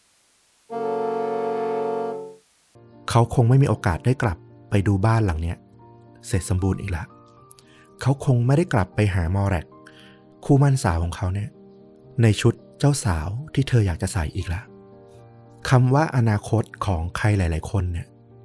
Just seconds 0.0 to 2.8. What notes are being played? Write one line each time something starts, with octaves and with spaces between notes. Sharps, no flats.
C#3 F#3 A#3 A4